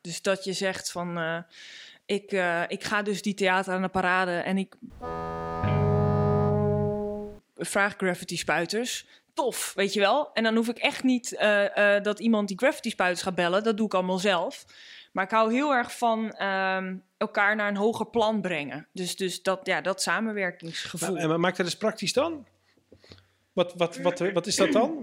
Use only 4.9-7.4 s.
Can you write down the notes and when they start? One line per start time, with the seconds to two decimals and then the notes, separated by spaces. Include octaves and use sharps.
5.02 E2 B3
5.63 G2 D3 G#3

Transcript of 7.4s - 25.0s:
vraag graffiti spuiters. Tof, weet je wel? En dan hoef ik echt niet dat iemand die graffiti spuiters gaat bellen. Dat doe ik allemaal zelf. Maar ik hou heel erg van ehm, elkaar naar een hoger plan brengen. Dus, dus dat, ja, dat samenwerkingsgevoel. En maakt dat eens praktisch dan? Wat, wat, wat, wat is dat dan?